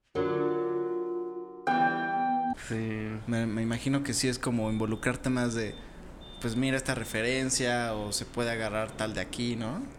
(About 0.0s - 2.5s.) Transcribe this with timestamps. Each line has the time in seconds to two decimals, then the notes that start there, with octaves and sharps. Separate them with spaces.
0.15 D3 F#3 F4 A#4
1.67 E3 G3 B3 G5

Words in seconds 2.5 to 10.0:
Sí. Me, me imagino que sí es como involucrarte más de, pues mira esta referencia, o se puede agarrar tal de aquí, ¿no?